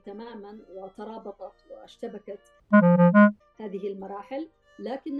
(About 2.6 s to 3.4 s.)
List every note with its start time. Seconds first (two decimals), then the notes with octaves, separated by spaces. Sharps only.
2.73 G#3
2.82 F3
2.97 F3
3.14 G#3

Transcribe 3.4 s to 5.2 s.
هذه المراحل لكن